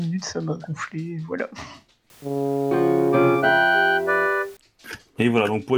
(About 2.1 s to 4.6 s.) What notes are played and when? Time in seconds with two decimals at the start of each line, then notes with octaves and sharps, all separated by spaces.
2.24 C#3
2.71 F3 F#4
3.13 C3 F3 C#4 D6
3.43 F2 E5 G5 F#6
3.75 G4
4.07 B4 D5